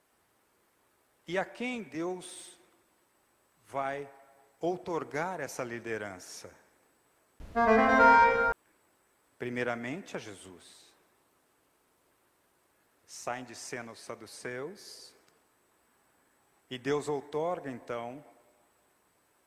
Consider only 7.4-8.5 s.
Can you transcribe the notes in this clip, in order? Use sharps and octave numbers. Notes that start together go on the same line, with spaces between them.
A#3
A3
C4
C5
A#4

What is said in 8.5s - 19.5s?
Primeiramente a Jesus. Saem de cena os saduceus, e Deus outorga então